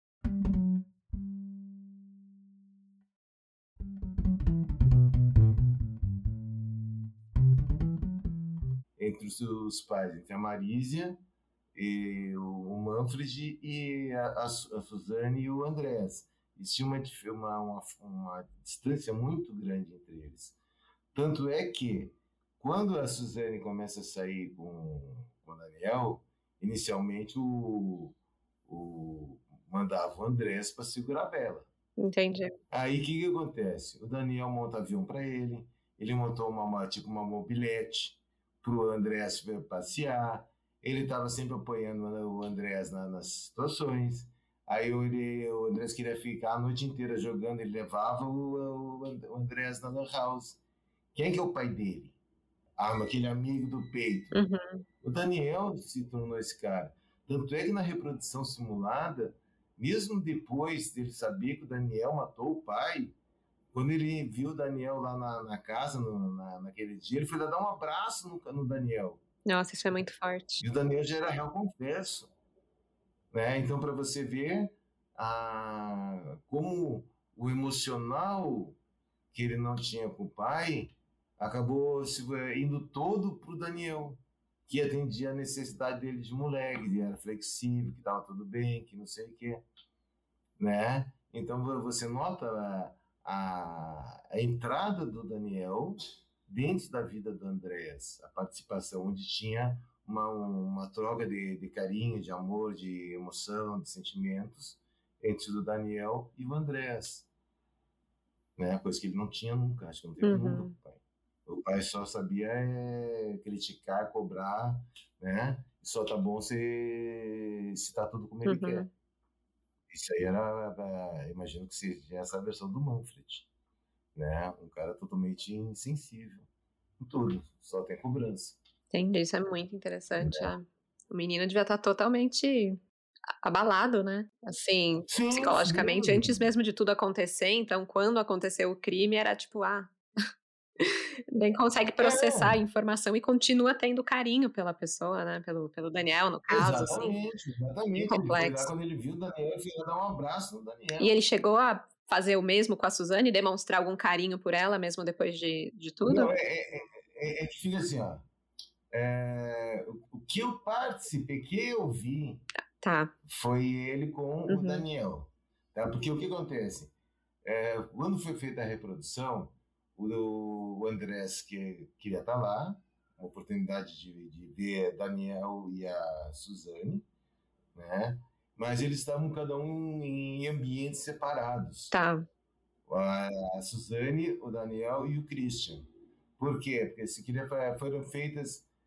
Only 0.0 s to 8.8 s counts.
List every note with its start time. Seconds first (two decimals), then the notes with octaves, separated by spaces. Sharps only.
0.24 G3
0.45 G3
0.53 F#3
1.13 G3
3.80 G3
4.02 F#3
4.18 E3
4.25 F#3
4.40 D3
4.47 E3
4.69 D3
4.80 C3
4.91 B2
5.14 B2
5.36 A2
5.58 B2
5.80 A2
6.02 G2
6.25 A2
7.36 C3
7.58 D3
7.70 D3
7.80 E3
8.02 F#3
8.25 E3
8.62 C3